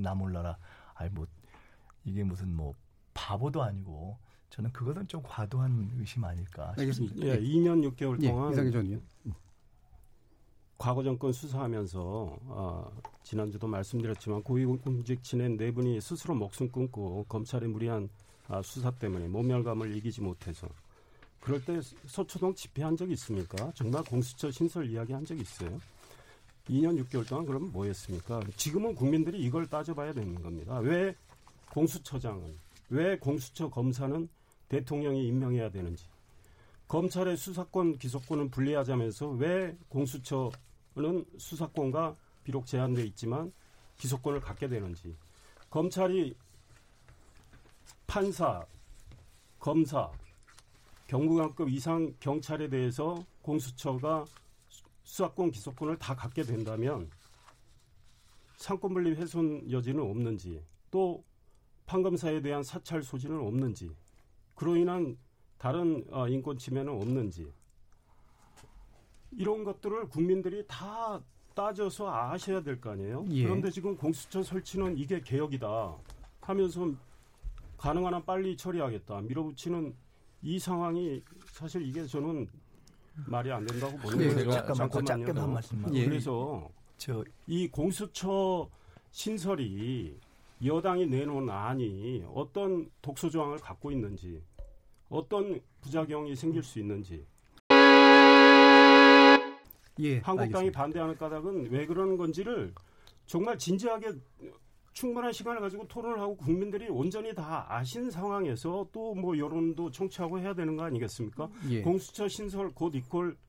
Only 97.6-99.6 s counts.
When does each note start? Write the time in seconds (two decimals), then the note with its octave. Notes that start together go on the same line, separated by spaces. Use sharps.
97.70 C#4 G#4 B4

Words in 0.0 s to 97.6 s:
나 몰라라. 아니 뭐 이게 무슨 뭐 바보도 아니고 저는 그것은 좀 과도한 의심 아닐까. 알겠습니다. 예, 2년 6개월 동안 예, 이상희 전 과거 정권 수사하면서 어, 지난주도 말씀드렸지만 고위공직 지낸 네 분이 스스로 목숨 끊고 검찰의 무리한 아, 수사 때문에 모멸감을 이기지 못해서 그럴 때 서초동 집회한 적이 있습니까? 정말 공수처 신설 이야기 한 적이 있어요? 2년 6개월 동안 그러면 뭐 했습니까? 지금은 국민들이 이걸 따져봐야 되는 겁니다. 왜 공수처장은, 왜 공수처 검사는 대통령이 임명해야 되는지, 검찰의 수사권, 기소권은 분리하자면서 왜 공수처 는 수사권과 비록 제한돼 있지만 기소권을 갖게 되는지, 검찰이 판사, 검사, 경무관급 이상 경찰에 대해서 공수처가 수사권, 기소권을 다 갖게 된다면 상권분리 훼손 여지는 없는지 또 판검사에 대한 사찰 소지는 없는지 그로 인한 다른 어, 인권 침해는 없는지 이런 것들을 국민들이 다 따져서 아셔야 될거 아니에요. 예. 그런데 지금 공수처 설치는 이게 개혁이다 하면서 가능한 한 빨리 처리하겠다 밀어붙이는 이 상황이 사실 이게 저는 말이 안 된다고 보는 네, 거예요. 잠깐만, 그 잠깐만요. 한 말씀만. 예. 그래서 저이 공수처 신설이 여당이 내놓은 안이 어떤 독소 조항을 갖고 있는지 어떤 부작용이 생길 수 있는지